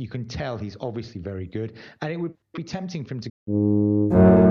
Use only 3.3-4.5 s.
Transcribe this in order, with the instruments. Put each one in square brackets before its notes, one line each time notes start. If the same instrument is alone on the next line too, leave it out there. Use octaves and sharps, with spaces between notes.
[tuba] G#2
[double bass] F#2 [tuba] A2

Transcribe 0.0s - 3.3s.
You can tell he's obviously very good, and it would be tempting for him to